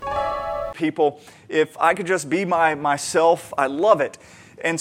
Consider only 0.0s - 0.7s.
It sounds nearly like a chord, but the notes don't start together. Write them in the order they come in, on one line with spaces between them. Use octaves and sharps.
C#5 G#5 D5 E5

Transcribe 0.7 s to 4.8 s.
people. If I could just be my, myself, I love it. And